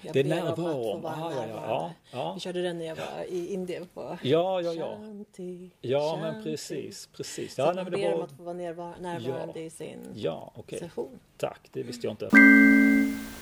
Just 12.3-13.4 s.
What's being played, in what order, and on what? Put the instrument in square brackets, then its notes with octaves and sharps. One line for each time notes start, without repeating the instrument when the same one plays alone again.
[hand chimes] A3 C#4 G6 B6 C7